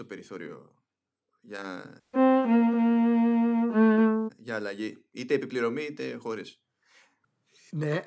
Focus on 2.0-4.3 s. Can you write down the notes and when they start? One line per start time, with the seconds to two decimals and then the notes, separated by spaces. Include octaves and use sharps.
2.15 C4
2.47 A#3
2.78 A#3
3.73 A3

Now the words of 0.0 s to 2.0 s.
περιθώριο για,